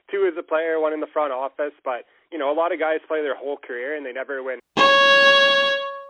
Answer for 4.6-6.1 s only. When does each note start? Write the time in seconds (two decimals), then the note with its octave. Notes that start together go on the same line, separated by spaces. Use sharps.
4.77 C#5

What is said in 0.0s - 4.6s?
two as a player, one in the front office. But you know, a lot of guys play their whole career and they never win